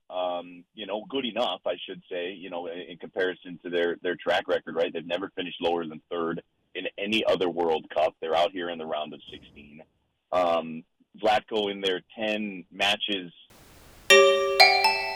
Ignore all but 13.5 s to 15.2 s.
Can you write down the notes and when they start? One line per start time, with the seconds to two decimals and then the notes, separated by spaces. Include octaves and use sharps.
14.10 G4 C#5 D6 A#6 D7 G7
14.60 E5 F#5 G5
14.84 A5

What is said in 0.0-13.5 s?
Um, you know, good enough, I should say. You know, in, in comparison to their their track record, right? They've never finished lower than third in any other World Cup. They're out here in the round of 16. Um, Vlatko in their 10 matches,